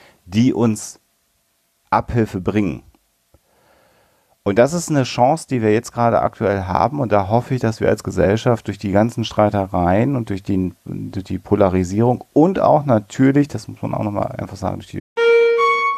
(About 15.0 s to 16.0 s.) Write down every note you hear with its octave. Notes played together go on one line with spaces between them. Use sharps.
A#4
C#6